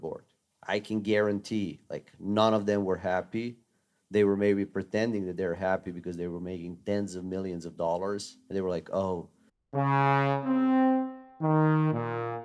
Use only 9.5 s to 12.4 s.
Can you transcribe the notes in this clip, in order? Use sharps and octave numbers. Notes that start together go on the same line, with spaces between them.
C#3
C4
D#3
A#2